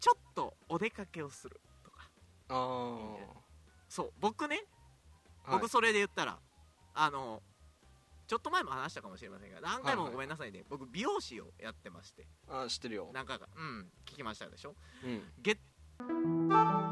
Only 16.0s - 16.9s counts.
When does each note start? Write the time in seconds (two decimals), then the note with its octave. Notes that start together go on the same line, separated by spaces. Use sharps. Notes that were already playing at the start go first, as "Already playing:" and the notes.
Already playing: B3
16.09 E4
16.24 E3
16.40 E3
16.50 G4
16.54 E3 A4
16.69 G3